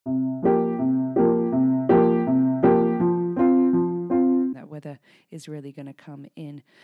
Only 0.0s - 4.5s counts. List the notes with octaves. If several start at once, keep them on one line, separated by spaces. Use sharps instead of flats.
C3
F3 A#3 G4
C3
F3 A#3 G4
C3
F3 A#3 G4
C3
F3 A#3 G4
F3
C4 F4
F3
C4 F4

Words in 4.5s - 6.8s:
That weather is really going to come in